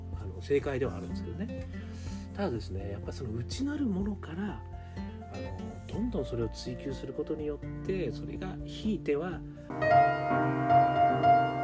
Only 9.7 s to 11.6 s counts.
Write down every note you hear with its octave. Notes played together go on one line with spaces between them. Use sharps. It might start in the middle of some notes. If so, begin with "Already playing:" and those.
Already playing: C#2 C3 D#3
D#5
C#2 F5
C3 D#3
C#2 F5
F5
C3 D#3
F5